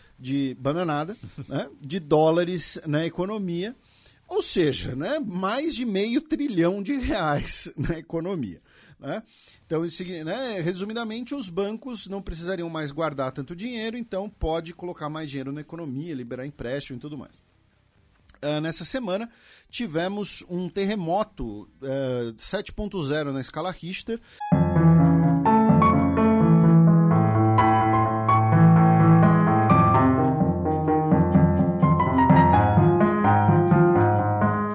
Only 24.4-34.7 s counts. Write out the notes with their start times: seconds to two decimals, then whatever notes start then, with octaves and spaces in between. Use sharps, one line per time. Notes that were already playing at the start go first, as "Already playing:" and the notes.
Already playing: G#5
24.52 F2
24.76 E3
24.99 C#3
25.23 C#3
25.45 A3 A5
25.69 F2
25.82 C#6
25.93 C#3
26.17 A3
26.40 E3
26.63 E3
26.87 G#3
27.11 A2
27.35 A2
27.58 A2 B5
27.81 A2
27.93 C6
28.05 A2
28.29 A2 C#6
28.52 E3
28.76 A2
28.99 E3
29.23 G#3
29.47 A2
29.70 F2 D6
29.94 C3
30.18 D#3
30.40 F2
30.65 D#3
30.88 D#3
31.12 F2
31.35 F2
31.59 F2
31.82 F2 C6
32.00 B5
32.06 C3
32.18 A#5
32.30 F2
32.36 A#5
32.53 G#2 G#5
32.77 F3
33.01 G#3
33.24 G#2 G5
33.48 F3
33.71 F3
33.95 G#2
34.19 G#2
34.41 G#3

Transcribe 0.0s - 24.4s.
de bananada, né, de dólares na economia, ou seja, né, mais de meio trilhão de reais na economia. Né? Então, né, resumidamente, os bancos não precisariam mais guardar tanto dinheiro, então pode colocar mais dinheiro na economia, liberar empréstimo e tudo mais. Uh, nessa semana tivemos um terremoto uh, 7.0 na escala Richter,